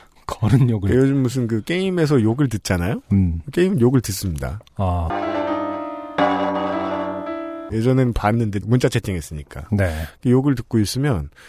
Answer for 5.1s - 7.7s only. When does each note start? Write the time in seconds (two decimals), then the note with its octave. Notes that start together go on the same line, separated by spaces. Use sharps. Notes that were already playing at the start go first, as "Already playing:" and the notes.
Already playing: G2 F4
5.22 E4
5.35 D4
5.47 D#4
6.18 F#2 D4
6.37 D4
6.54 D#4
6.72 E4
6.91 D4
7.26 E4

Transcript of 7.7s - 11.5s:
예전엔 봤는데 문자 채팅했으니까 네. 욕을 듣고 있으면